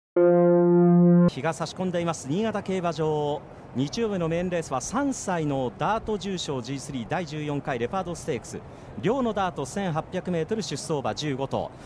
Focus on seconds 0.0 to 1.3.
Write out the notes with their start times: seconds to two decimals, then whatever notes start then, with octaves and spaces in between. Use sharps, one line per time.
0.16 F3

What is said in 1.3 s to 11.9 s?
日が差し込んでいます。新潟競馬場。日曜日のメインレースは3歳のダート重賞 G3 第14回レパードステークス。両のダート 1800m 出走馬15頭。